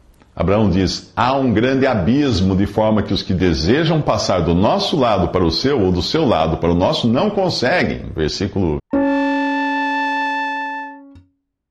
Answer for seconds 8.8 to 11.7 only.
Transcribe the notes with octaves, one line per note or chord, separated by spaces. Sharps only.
C#4 A5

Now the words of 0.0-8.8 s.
Abraão diz: há um grande abismo, de forma que os que desejam passar do nosso lado para o seu, ou do seu lado para o nosso, não conseguem. Versículo